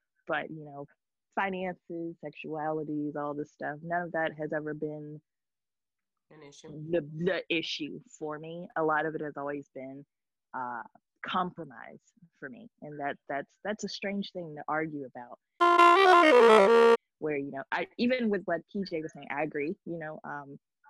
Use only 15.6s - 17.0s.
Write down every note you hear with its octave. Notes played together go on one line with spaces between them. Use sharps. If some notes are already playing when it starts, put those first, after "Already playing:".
F4
F4
G4
F#4
F4
D#4
B3
A#3
A3
G3
A#3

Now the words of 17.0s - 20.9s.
Where you know, I even with what PJ was saying, I agree. You know, um,